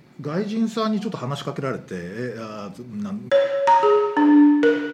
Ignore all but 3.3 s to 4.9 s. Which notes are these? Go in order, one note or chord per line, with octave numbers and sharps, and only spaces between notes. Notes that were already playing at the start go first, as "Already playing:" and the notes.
C#5
A#5
G#4
D4
A#4